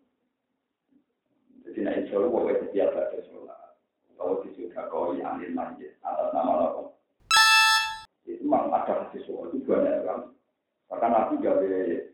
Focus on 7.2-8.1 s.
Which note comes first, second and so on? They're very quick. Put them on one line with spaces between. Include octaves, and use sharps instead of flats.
E6 G#6 A5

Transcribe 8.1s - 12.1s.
itu memang ada sesuatu banyak kan. Bahkan Nabi gawe